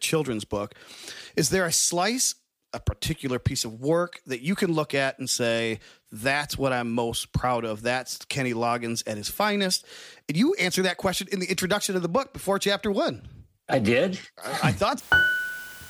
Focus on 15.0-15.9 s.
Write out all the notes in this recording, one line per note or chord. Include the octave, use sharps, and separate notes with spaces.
F#6